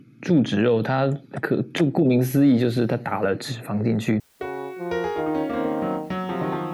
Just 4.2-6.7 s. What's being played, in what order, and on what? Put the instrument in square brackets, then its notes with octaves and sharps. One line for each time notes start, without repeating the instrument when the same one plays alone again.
[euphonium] C#3 [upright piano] F#4
[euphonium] F3
[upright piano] A#4
G#4
[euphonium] D#3 [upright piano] F4
[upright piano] D#4
C#4
A#3
[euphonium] D#3 [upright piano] C4
[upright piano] A#3
F#3
F#3
[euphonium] C3 [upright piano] F3
[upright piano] D#3
F3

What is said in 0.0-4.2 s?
注脂肉，它可就顾名思义，就是它打了脂肪进去。